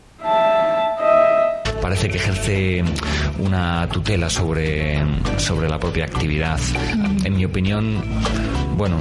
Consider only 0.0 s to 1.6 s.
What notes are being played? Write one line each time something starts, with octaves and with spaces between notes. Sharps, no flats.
E5 A5
D#5 E5